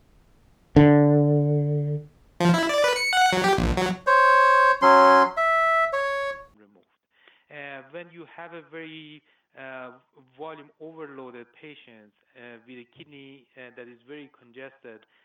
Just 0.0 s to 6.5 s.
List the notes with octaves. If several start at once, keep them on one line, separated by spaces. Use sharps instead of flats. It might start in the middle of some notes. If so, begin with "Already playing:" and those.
D3
F3
E4
D5
B4
C#7
F#5
F#3
G4
A#1
F#3
C5 C#5
F#3 C#4 C6
E5
C#5